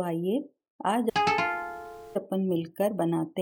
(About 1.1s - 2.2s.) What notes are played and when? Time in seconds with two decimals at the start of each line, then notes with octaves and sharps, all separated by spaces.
1.16 G#4
1.27 A4
1.38 F4